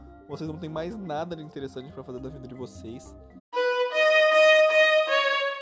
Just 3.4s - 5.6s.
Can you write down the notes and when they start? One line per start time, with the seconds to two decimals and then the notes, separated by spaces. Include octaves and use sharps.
3.54 B4
3.93 D#5
4.32 D#5
4.71 D#5
5.09 C#5